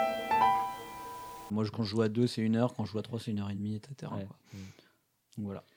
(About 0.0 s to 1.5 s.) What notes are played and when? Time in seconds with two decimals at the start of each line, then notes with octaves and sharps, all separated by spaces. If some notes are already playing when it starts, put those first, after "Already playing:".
Already playing: E5 G5
0.31 A5
0.41 G5 B5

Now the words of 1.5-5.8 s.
Moi, je- quand je joue à 2, c'est une heure. Quand je joue à 3, c'est une heure et demie, etc. Ouais. quoi. Donc, voilà.